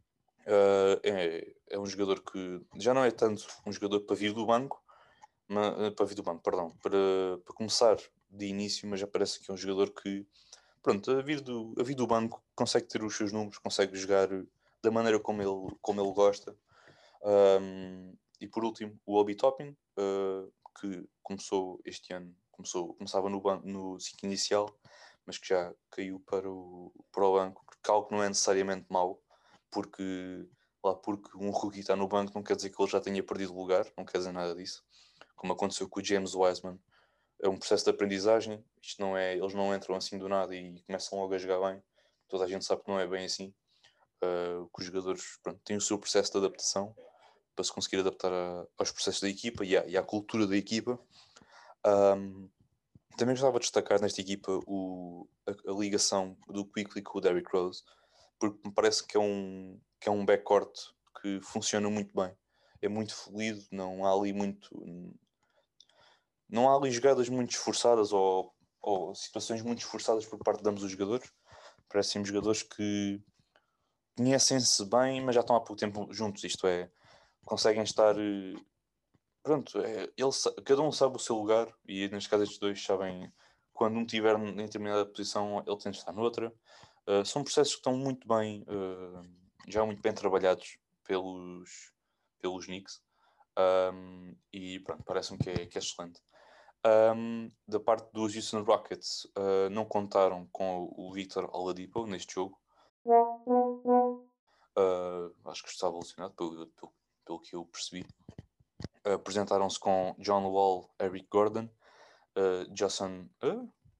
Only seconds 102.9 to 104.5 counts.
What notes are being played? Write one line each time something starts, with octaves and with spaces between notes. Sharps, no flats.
A#3
B3
B3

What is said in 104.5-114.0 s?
Uh, acho que estava lesionado, pelo, pelo, pelo que eu percebi. Uh, Apresentaram-se com John Wall, Eric Gordon, Jason,